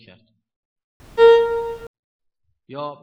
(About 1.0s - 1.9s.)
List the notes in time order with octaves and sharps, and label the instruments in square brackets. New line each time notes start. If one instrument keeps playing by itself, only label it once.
[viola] A#4